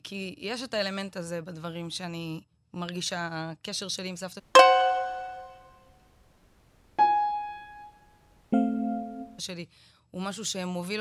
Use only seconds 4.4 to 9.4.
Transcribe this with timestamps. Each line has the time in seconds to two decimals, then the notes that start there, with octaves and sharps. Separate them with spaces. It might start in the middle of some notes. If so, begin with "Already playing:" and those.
4.55 C5 F#5
6.99 G#5
8.52 A3 C4 F5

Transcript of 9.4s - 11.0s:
שלי הוא משהו שמוביל